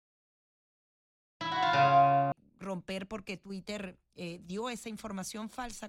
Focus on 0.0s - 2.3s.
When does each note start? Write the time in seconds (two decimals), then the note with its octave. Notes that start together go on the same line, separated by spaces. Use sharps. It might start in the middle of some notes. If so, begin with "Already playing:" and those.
1.41 E4
1.52 F#4
1.62 F4
1.73 C#3